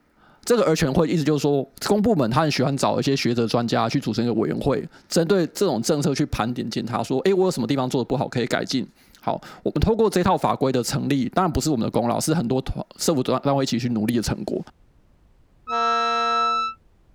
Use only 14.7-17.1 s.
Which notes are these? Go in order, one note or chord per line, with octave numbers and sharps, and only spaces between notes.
A#3 E6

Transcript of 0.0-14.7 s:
这个儿权会意思就是说，公部门他很喜欢找一些学者专家去组成一个委员会，针对这种政策去盘点检查，说，诶，我有什么地方做得不好，可以改进。好，我们透过这套法规的成立，当然不是我们的功劳，是很多团社会单位一起去努力的成果。